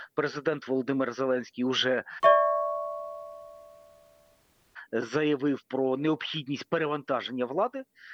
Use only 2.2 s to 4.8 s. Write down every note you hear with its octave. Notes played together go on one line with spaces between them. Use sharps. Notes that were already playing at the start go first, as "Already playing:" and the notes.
D5 E5 C#6